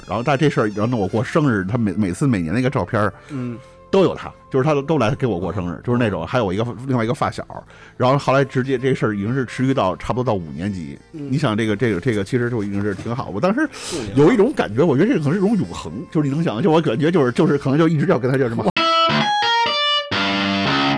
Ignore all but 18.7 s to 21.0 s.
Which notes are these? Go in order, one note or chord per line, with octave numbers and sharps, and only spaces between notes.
E4
D2
G#5
A#4
D5
G2
C#2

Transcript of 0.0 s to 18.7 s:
然后但这事儿，然后呢，我过生日，他每每次每年那个照片儿嗯，都有他，就是他都都来给我过生日，就是那种。还有我一个另外一个发小，然后后来直接这事儿已经是持续到差不多到五年级。嗯你想这个这个这个，其实就已经是挺好。我当时有一种感觉，我觉得这可能是一种永恒，就是你能想，就我感觉就是就是可能就一直要跟他就这么好。